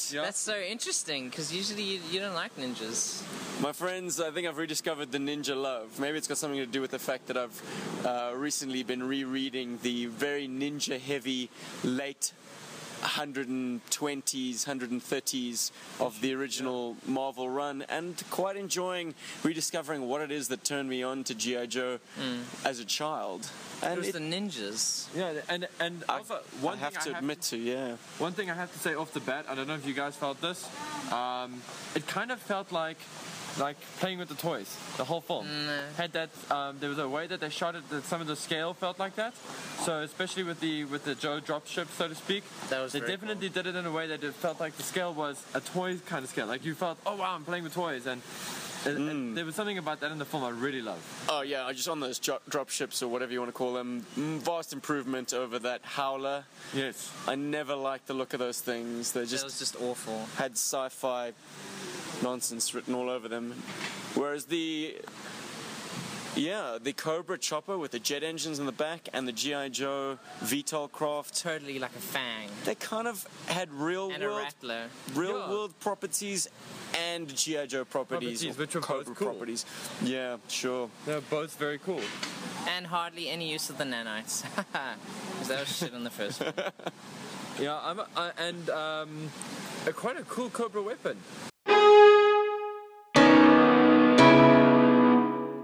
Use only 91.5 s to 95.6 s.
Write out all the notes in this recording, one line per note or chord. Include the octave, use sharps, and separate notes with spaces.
G#4
D#3 B3 C#4 D#4
C#3 E4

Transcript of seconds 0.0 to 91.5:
ninjas, yeah. that's so interesting. Because usually you, you don't like ninjas. My friends, I think I've rediscovered the ninja love. Maybe it's got something to do with the fact that I've uh, recently been rereading the very ninja heavy late 120s, 130s of the original Marvel run, and quite enjoying rediscovering what it is that turned me on to G.I. Joe as a child. It was it- the ninjas. Yeah, and and I, also I one have thing to admit to, yeah. One thing I have to say off the bat, I don't know if you guys felt this. Um, it kind of felt like like playing with the toys. The whole film had that. Um, there was a way that they shot it that some of the scale felt like that. So especially with the with the Joe dropship, so to speak, That was they definitely did it in a way that it felt like the scale was a toy kind of scale. Like you felt, oh wow, I'm playing with toys, and, and- Mm. and there was something about that in the film I really loved. Oh yeah, I just on those dro- drop ships or whatever you want to call them. mm, Vast improvement over that Howler. Yes. I never liked the look of those things. They That just was just awful. had sci-fi nonsense written all over them. Whereas the yeah, the Cobra chopper with the jet engines in the back and the GI Joe VTOL craft, Totally like a fang. they kind of had real And world rattler. real Yeah. world properties and GI Joe properties, Properties, or which were both cool. properties. Yeah, sure. They're both very cool. And hardly any use of the nanites. Because that was shit in the first one. Yeah, I'm, uh, and um, a, quite a cool Cobra weapon.